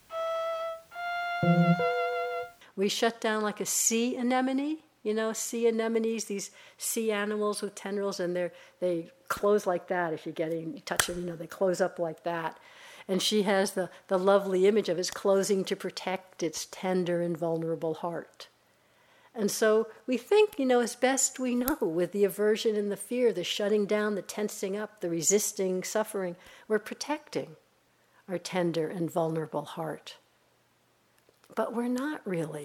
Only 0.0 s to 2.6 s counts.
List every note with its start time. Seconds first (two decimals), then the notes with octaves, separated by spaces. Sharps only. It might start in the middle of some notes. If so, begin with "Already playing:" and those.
0.12 E5
0.95 F5
1.43 E3 F3
1.79 B4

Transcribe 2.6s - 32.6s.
we shut down like a sea anemone. You know, sea anemones, these sea animals with tendrils, and they they close like that. If you're getting touch them, you know, they close up like that. And she has the, the lovely image of its closing to protect its tender and vulnerable heart. And so we think, you know, as best we know, with the aversion and the fear, the shutting down, the tensing up, the resisting suffering, we're protecting our tender and vulnerable heart. But we're not really.